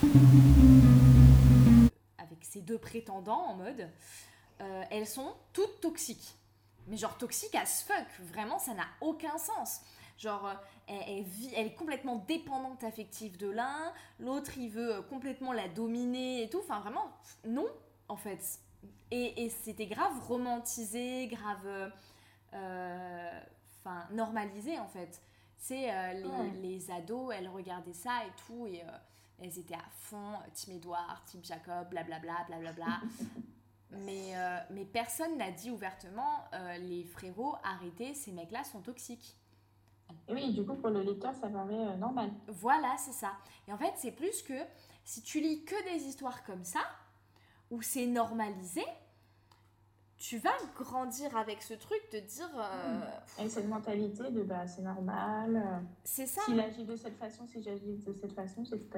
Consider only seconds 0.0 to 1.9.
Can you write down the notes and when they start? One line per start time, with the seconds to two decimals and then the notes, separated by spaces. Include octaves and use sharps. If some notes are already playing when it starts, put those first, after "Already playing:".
0.03 D4
0.14 C3 C#4
0.37 C#4
0.49 C2
0.59 C4
0.82 C3 B3
1.15 C2 B3
1.50 C3 B3
1.66 A#3